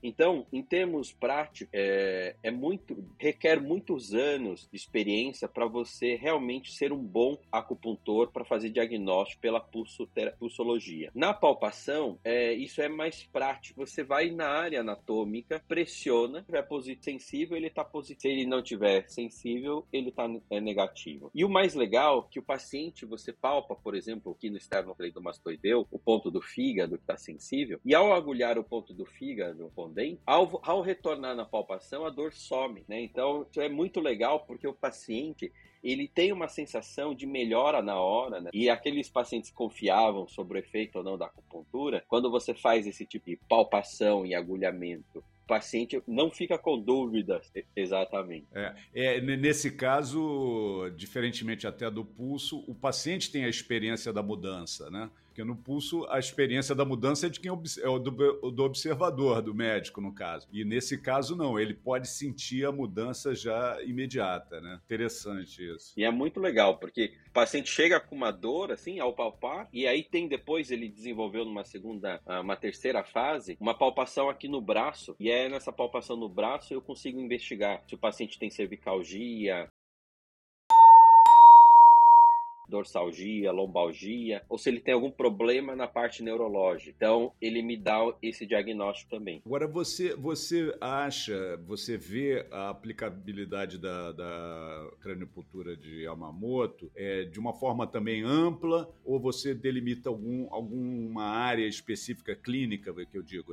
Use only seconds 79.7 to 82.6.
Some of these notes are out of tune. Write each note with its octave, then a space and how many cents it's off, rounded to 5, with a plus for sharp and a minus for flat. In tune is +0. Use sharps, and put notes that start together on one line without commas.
A#5 -45
A#5 +15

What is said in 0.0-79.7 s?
Então, em termos práticos, é, é muito. requer muitos anos de experiência para você realmente ser um bom acupuntor para fazer diagnóstico pela pulsologia. Na palpação, é, isso é mais prático. Você vai na área anatômica, pressiona, se tiver sensível, ele está positivo. Se ele não tiver sensível, ele está é, negativo. E o mais legal é que o paciente você palpa, por exemplo, aqui no esternocleidomastoideu, o ponto do fígado que está sensível, e ao agulhar o ponto do fígado pondente, ao, ao retornar na palpação, a dor some, né? Então, isso é muito legal porque o paciente ele tem uma sensação de melhora na hora, né? E aqueles pacientes confiavam sobre o efeito ou não da acupuntura, quando você faz esse tipo de palpação e agulhamento paciente não fica com dúvidas exatamente. É, é, nesse caso, diferentemente até do pulso, o paciente tem a experiência da mudança, né? Porque no pulso a experiência da mudança é de quem é do, do, observador, do médico, no caso. E nesse caso, não, ele pode sentir a mudança já imediata, né? Interessante isso. E é muito legal, porque o paciente chega com uma dor, assim, ao palpar, e aí tem depois, ele desenvolveu numa segunda, ah, uma terceira fase, uma palpação aqui no braço, e é nessa palpação no braço eu consigo investigar se o paciente tem cervicalgia,